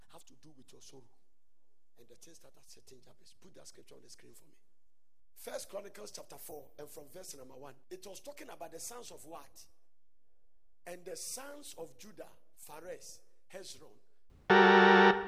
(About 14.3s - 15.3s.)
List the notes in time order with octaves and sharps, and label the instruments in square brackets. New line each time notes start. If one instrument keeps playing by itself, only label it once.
[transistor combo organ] G3 F#4 A4 A#4